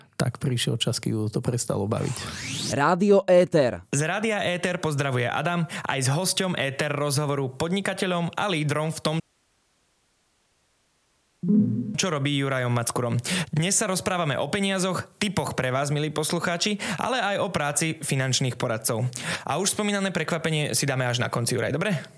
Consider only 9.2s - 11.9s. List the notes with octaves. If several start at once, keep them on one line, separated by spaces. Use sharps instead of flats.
F3
G#3
B3
A#2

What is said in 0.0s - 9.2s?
tak prišiel čas, keď to prestalo baviť. Rádio Éter. Z Rádia Éter pozdravuje Adam aj s hosťom Éter rozhovoru podnikateľom a lídrom v tom,